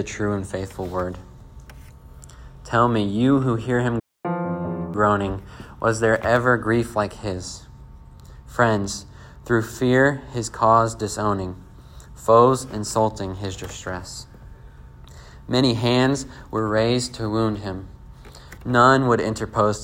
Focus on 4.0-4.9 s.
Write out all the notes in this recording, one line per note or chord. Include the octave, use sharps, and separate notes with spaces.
E3 F3 F4
F2
E2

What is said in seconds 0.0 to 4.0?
true and faithful word. Tell me, you who hear him